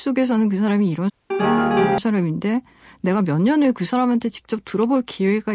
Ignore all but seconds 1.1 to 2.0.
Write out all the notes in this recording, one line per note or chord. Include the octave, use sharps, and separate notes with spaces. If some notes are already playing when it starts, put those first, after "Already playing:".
G4
D#2 D#3 G3 G#4
F4
G#4
C#3 F3 G#3 G4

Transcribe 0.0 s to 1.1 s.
속에서는 그 사람이 이런